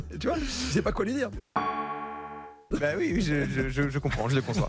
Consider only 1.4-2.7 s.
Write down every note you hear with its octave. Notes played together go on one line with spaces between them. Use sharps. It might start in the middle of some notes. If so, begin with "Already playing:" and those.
D2 C#6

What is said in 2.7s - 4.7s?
Bah oui, oui, je, je- je- je comprends, je le conçois.